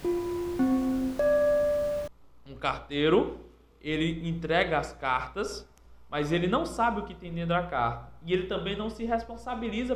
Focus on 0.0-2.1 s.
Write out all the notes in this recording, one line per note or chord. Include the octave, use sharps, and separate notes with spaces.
F4
C4
D5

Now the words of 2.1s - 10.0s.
Um carteiro, ele entrega as cartas, mas ele não sabe o que tem dentro da carta. E ele também não se responsabiliza